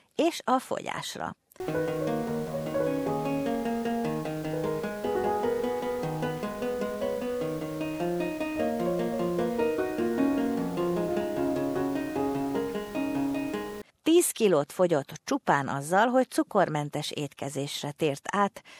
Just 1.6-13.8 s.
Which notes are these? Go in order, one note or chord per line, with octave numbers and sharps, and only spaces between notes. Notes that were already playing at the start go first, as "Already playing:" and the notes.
Already playing: F#4
D#3
B4
D#3
C#5
A#3
D#2 A#4
D#2
C#5
D#3
C#5
B4
C#4
D#2 G#4
C#4
A#3
A#3
A#3
D#3
D#3
D#3
B4
G#3 A#4
G#3
B3 G#4
F#4
G#3 G#4
B3 A#4
B3
B3
D#3
B3 B4
G#3
B3
G#3
B3 C#5
B3
D#3
D#3
D#4
F3
D#4
D#4
D#5
A#3 C#5
F3
C#5
A#3
C#5
F3
A#3 B4
D#4 A#4
D#4 F#4
A#3 F4
C#4 D#4
A#3
F2
F3
G#3 D#4
F4
G#3 D#4
C#3 F4
D#4
C#3 F4
C#3 F#4
D#4
C#3 G#4
C#3
G#3 A#4
G#3
C#4 D#4
C#3
D#4
G#3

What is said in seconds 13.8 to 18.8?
10 kilót fogyott csupán azzal, hogy cukormentes étkezésre tért át,